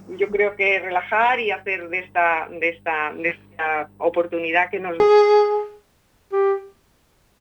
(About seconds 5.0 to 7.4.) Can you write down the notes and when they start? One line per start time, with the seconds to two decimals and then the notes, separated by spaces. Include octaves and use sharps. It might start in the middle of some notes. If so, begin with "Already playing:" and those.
Already playing: G#4
6.32 G4